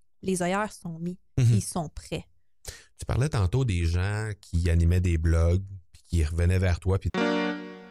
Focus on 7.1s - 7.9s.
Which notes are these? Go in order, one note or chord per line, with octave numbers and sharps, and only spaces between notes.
F#3 A#3 D4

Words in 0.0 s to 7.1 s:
les ailleurs sont mis, Mhm. ils sont prêts. Tu parlais tantôt des gens qui animaient des blogs puis qui revenaient vers toi puis